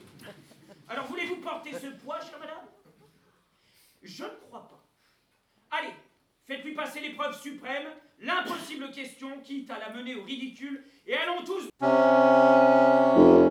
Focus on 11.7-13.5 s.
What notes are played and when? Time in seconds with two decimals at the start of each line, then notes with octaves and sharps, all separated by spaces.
11.82 C3 C#4
13.16 F1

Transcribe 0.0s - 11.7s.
Alors voulez-vous porter ce poids, chère madame? Je ne crois pas. Allez, faites-lui passer l'épreuve suprême, l'impossible question, quitte à la mener au ridicule, et allons tous